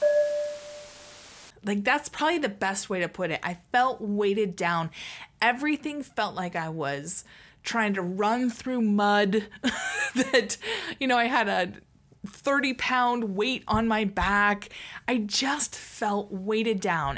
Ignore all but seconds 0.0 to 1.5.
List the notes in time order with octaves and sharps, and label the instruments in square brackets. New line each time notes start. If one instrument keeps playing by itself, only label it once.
[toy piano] D5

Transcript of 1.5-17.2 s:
Like that's probably the best way to put it. I felt weighted down. Everything felt like I was trying to run through mud that you know I had a 30 pound weight on my back. I just felt weighted down.